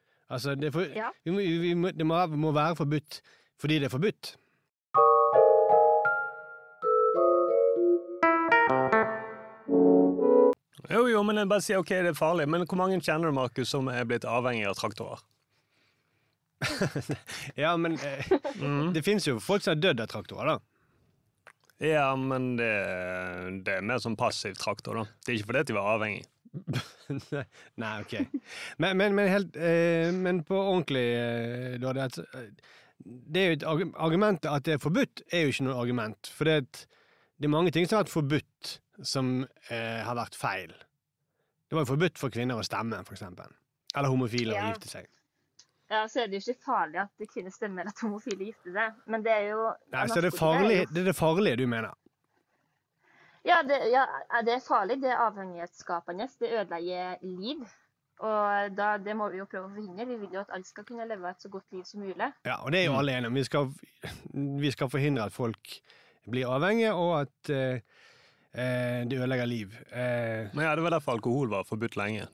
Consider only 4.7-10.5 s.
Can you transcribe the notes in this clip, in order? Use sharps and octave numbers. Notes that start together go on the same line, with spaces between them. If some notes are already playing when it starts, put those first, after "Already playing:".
A#4 D5 G5 C#6 D#6
A4 A#4 C5 D#5 E5 G#5
A#4 D#5 F#5 G#5
F6
A4 B4 E6
F4 C5 C#5 E5 C#6 D#6
A#4 C#5
F4
E4
A#4
C3
A3
D#2 F#3 A3 C#4 A4
B3 C#4 G#4 A4 B4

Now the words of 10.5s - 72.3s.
Jo, jo, men jeg bare sier ok, det er farlig. Men hvor mange kjenner du, Markus, som er blitt avhengig av traktorer? Ja, men eh, det fins jo folk som har dødd av traktorer, da. Ja, men det, det er mer som passiv traktor, da. Det er ikke fordi de var avhengig. Nei, ok. Men, men, men, helt, eh, men på ordentlig, eh, da, det, eh, det er jo et argument at det er forbudt, er jo ikke noe argument. For det, er et- det er mange ting som har vært forbudt, som eh, har vært feil. Det var jo forbudt for kvinner å stemme, for eksempel. Eller homofile Ja. å gifte seg. Ja, så er det jo ikke farlig at kvinner stemmer at homofile gifter seg, men det er jo Nei, så det er, farlig, det er det farlige du mener? Ja, det, ja, det er farlig. Det er avhengighetsskapende. Det ødelegger liv. Og da, det må vi jo prøve å forhindre. Vi vil jo at alle skal kunne leve et så godt liv som mulig. Ja, og det er jo alle enige om. Vi skal, vi skal forhindre at folk blir avhengige, og at eh, eh, det ødelegger liv. Eh, Men ja, Det var derfor alkohol var forbudt lenge.